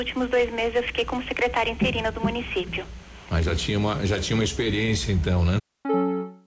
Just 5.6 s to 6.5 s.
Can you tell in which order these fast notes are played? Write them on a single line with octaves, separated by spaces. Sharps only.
C#4 A4 F#3